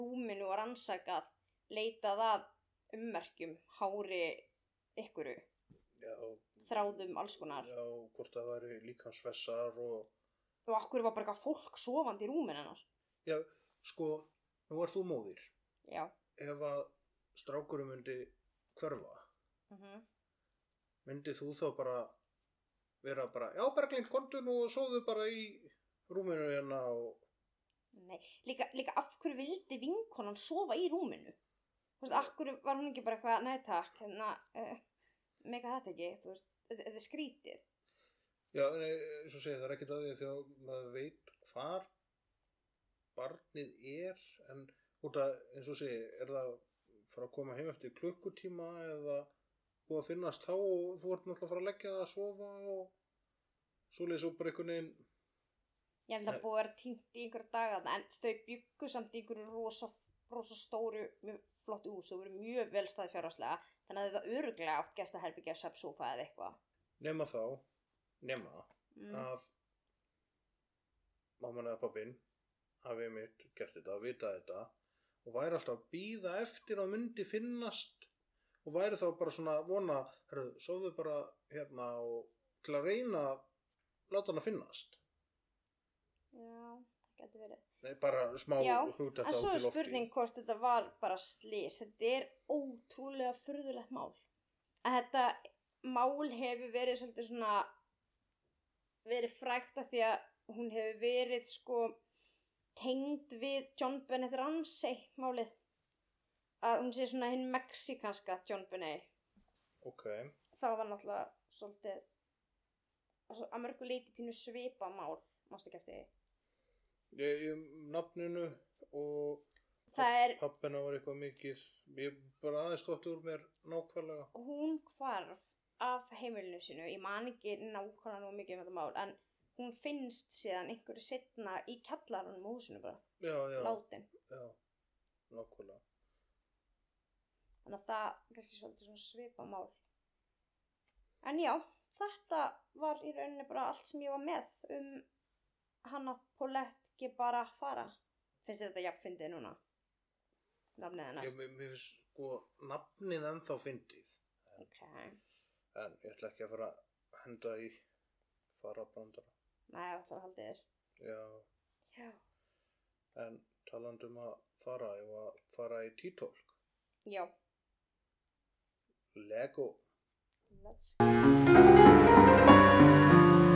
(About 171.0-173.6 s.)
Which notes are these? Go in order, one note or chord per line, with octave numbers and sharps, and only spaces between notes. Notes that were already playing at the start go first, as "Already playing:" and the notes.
Already playing: A#2 G#4
C#3
F4
C#2 F#4
G4
G#4
G2 A4
A#4
G2
C5
C5
G2 C#5
D3
F3